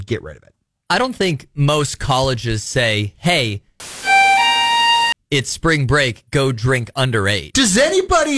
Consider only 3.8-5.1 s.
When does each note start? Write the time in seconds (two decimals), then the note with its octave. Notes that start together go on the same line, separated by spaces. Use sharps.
4.05 G5
4.41 A#5